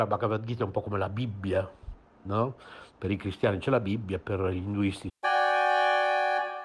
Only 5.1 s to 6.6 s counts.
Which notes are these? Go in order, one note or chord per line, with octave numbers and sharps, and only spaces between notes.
F#4 D5 G5 G#5